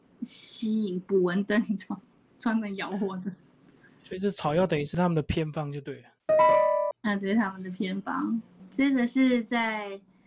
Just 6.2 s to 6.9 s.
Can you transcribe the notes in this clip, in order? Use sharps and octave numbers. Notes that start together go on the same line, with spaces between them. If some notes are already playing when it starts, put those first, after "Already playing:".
D#5
B5
D5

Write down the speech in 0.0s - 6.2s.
吸引捕蚊灯，你知道，专门咬我的。所以这草药等于是他们的偏方就对了。